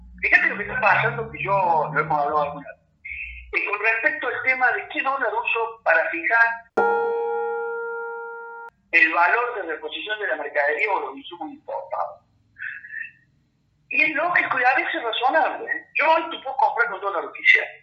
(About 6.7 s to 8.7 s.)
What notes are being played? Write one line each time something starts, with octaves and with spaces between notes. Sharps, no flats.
A#4 G#5